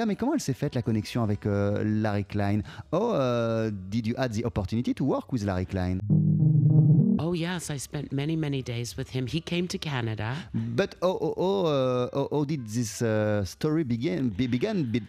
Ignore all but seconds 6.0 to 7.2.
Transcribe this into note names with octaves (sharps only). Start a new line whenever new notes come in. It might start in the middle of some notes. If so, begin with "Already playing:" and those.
Already playing: G#2
D#3 G3
C3 D#3
A#2 D3
C3 D#3
D3 F3
G3 A#3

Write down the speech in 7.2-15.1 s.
Oh, yes, I spent many, many days with him. He came to Canada. But oh, oh, oh, uh, oh, how did this uh, story begin, be, began be-